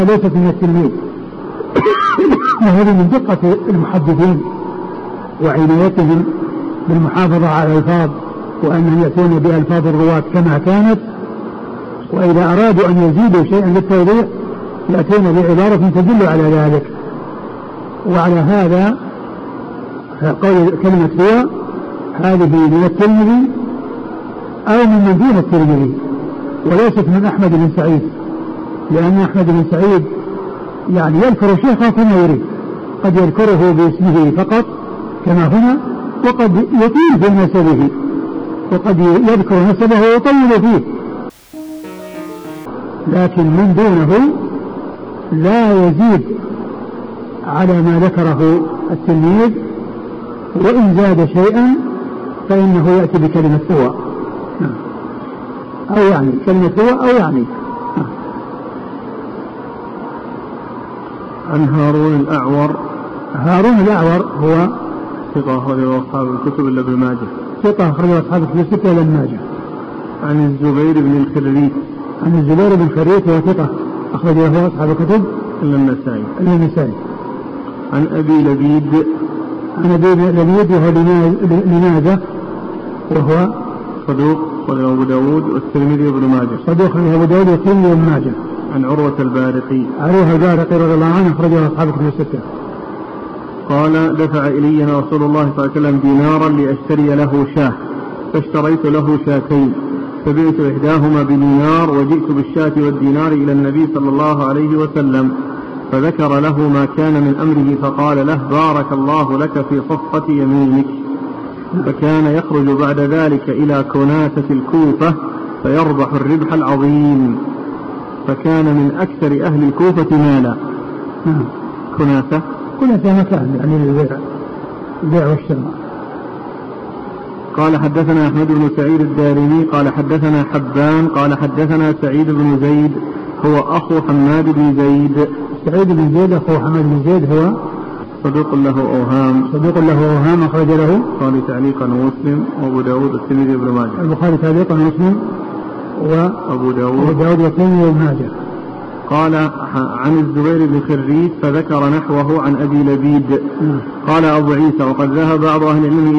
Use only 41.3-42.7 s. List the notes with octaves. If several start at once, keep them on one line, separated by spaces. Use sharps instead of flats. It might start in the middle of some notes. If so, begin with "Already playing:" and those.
D#4
D#4
F#3 A#4
D#5
F3 D#4
A4
D#3 D#4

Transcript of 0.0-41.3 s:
ليست من التلميذ. وهذه من دقة المحدثين وعنايتهم بالمحافظة على الألفاظ وأنهم يأتون بألفاظ الرواة كما كانت. وإذا أرادوا أن يزيدوا شيئا للتوضيح يأتون بعبارة تدل على ذلك. وعلى هذا قول كلمة هو هذه من الترمذي أو من دون الترمذي وليست من أحمد بن سعيد لأن أحمد بن سعيد يعني يذكر شيخه كما يريد قد يذكره باسمه فقط كما هنا وقد يطيل في نسبه وقد يذكر نسبه ويطول فيه